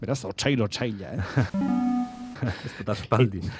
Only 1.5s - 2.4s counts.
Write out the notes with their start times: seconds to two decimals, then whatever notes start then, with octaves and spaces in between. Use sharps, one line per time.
1.54 G3
1.61 C#4
1.68 B3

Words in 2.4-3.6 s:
Ez dut aspaldi.